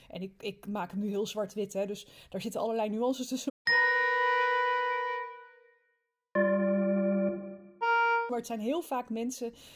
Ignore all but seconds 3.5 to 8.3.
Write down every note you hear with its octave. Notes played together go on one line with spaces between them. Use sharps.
A#4 B4 A#6
G3 F4 D5
A#4